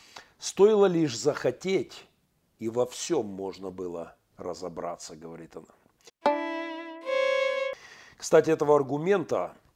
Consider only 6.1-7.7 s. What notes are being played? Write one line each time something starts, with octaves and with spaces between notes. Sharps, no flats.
D4 E4
C5 C#5